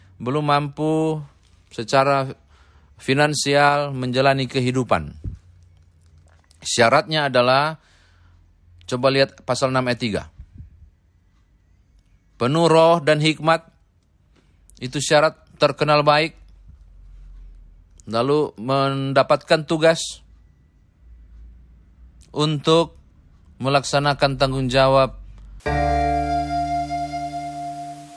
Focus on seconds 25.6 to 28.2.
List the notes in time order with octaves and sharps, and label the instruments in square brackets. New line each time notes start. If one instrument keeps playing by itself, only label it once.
[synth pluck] C#2 A#6 D7 [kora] D3 [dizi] F5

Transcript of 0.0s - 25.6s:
belum mampu secara finansial menjalani kehidupan. Syaratnya adalah Coba lihat pasal 6 ayat 3. Penuh roh dan hikmat, itu syarat terkenal baik, lalu mendapatkan tugas untuk melaksanakan tanggung jawab